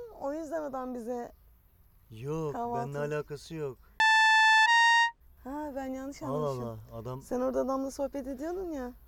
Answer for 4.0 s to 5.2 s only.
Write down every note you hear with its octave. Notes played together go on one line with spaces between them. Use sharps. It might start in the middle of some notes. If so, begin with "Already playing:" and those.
Already playing: A5
A#5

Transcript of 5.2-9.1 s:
Ha ben yanlış Allah anlamışım. Allah adam Sen orada adamla sohbet ediyordun ya.